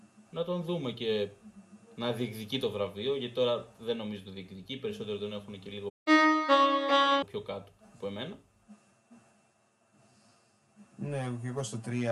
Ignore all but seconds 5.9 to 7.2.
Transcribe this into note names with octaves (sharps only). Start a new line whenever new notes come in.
D#4
C#4
C#4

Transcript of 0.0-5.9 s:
να τον δούμε και να διεκδικεί το βραβείο, γιατί τώρα δεν νομίζω το διεκδικεί, περισσότερο τον έχουν και λίγο